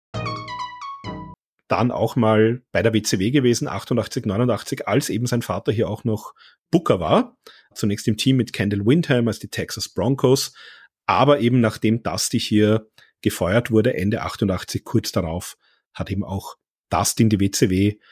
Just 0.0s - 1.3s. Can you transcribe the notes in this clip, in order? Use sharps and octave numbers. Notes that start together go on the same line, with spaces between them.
A#1 G#2 D#3 D#5
C#6
C#6
B5
B5
C#6
G#1 F#2 D#3 B5